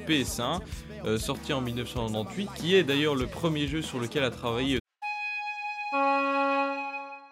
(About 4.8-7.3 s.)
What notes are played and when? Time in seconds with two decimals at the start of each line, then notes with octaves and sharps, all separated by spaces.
5.02 G#5
5.94 C#4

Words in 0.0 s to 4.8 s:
PS1, euh, sorti en 1998, qui est d'ailleurs le premier jeu sur lequel a travaillé